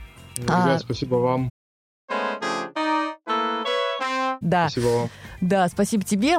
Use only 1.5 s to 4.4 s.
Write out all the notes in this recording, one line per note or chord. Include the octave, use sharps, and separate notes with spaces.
G#3 A3 B3 C#4 B4 C5
C#3 F3 A3 D4 G4 G#4
D#4 D5
A3 A#3 E4 A4 B4
B4 C#5 E5
C4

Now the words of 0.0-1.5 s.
Ребят, А, спасибо вам.